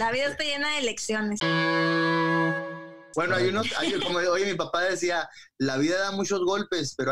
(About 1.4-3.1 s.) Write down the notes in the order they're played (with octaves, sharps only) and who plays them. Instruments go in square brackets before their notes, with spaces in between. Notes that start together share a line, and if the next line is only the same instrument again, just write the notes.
[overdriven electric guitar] E3 [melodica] C#5